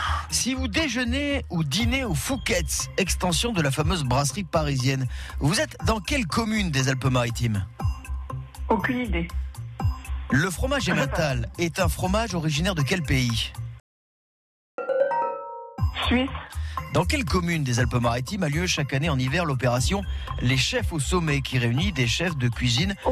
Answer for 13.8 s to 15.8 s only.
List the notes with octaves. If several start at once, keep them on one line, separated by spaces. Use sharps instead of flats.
B4
C5
C#5
A#5
A#4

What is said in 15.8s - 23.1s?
Suisse. Dans quelle commune des Alpes-Maritimes a lieu chaque année en hiver l'opération Les Chefs au Sommet qui réunit des chefs de cuisine